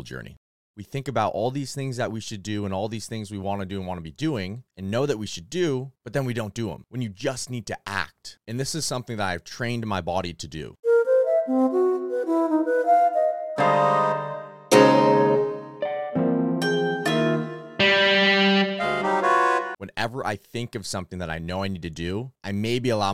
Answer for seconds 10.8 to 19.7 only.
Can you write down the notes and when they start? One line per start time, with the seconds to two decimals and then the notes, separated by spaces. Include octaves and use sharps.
10.85 A#4
11.06 C5
11.25 E5
11.47 C4
11.72 F#4
12.10 B4
12.26 E4
12.49 D#4
12.65 B4
12.86 F5
13.14 D#5
13.58 D3 G3 G#3 D#4 C5 D#5 F5
14.71 D#2 C#3 G#3 C4 D#4 C5
15.82 D5 F#5
16.15 E3 F3 A#3 C4 E4
16.62 G#4 G5
17.06 D#3 A#3 E4 F4 E5
17.80 G3
18.79 D2 G#3 D#5 F5
19.03 F#3 G3 D#4 G4
19.22 F4 F#4 B4 C#5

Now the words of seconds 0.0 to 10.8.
journey we think about all these things that we should do and all these things we want to do and want to be doing and know that we should do, but then we don't do them when you just need to act. And this is something that I've trained my body to do.